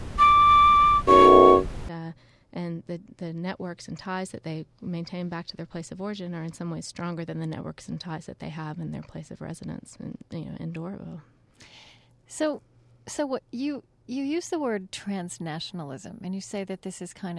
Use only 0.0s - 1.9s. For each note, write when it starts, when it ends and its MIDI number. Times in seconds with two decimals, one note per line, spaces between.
0.19 0.97 86
1.08 1.56 35
1.08 1.56 42
1.08 1.55 85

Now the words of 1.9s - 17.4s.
Uh, and the, the networks and ties that they maintain back to their place of origin are in some ways stronger than the networks and ties that they have in their place of residence in, you know, in Doraville. So, so what you you use the word transnationalism, and you say that this is kind